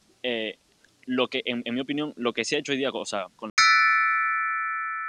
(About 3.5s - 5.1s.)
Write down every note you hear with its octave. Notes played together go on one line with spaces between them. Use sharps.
E6 F#6 A6 B6 C#7 D7